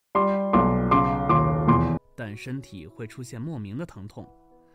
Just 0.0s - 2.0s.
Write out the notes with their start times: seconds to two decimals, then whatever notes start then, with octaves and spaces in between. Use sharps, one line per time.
0.15 G3 C6 D6
0.53 B1 C6 D6
0.91 C#3 C6 D6
1.29 D#2 C6 D6
1.68 E2 C6 D6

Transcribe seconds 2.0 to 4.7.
但身体会出现莫名的疼痛，